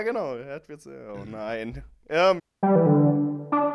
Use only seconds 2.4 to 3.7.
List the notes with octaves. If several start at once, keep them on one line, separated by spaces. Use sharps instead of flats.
G3
E3
D3
D4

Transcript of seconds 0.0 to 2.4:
genau. Er hat jetzt, oh nein. Ja,